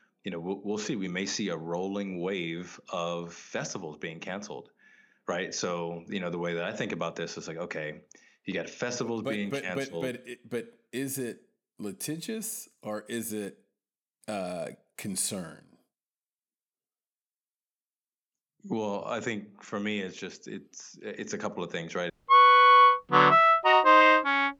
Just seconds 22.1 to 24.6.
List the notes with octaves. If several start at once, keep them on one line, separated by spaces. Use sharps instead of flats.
B4 C#6
D3 F#3 B3
E5
F#4 D#5 A#5
D#4 C5
C#4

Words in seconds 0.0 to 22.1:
you know we'll, we'll see. We may see a rolling wave of festivals being canceled right? So you know the way that I think about this is like, okay, you got festivals but, being but, canceled, but but but is it litigious or is it uh, concern? Well, I think for me, it's just it's it's a couple of things, right?